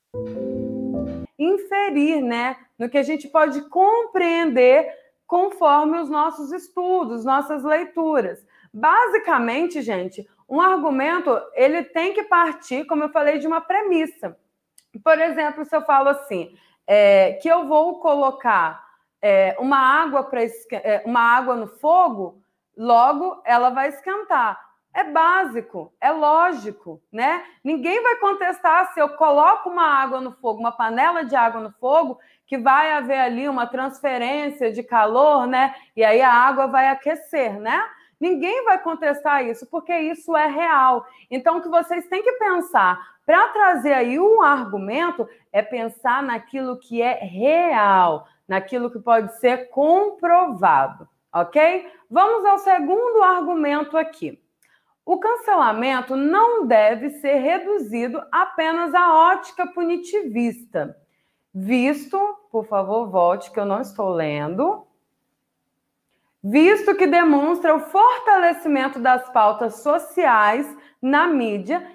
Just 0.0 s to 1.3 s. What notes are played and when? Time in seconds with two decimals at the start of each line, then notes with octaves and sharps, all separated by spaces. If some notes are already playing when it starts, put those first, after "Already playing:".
0.14 A2 B4
0.34 G3 C4 C5
0.54 A2
0.74 G3 C4
0.94 E2 D5